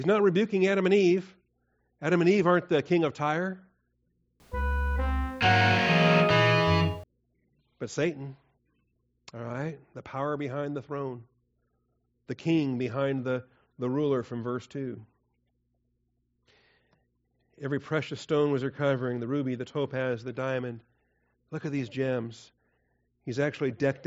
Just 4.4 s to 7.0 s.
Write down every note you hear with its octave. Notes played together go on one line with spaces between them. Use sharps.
C#2 B4
C4
G#2 F#3 A#3 F#5
E3 G#4 D#5
A#2 E3
F#2